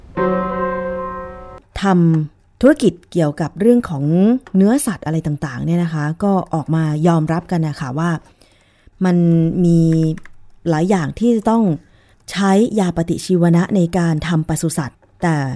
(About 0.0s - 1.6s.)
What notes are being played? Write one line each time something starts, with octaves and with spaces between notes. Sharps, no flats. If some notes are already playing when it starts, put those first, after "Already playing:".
F#3 C5
C5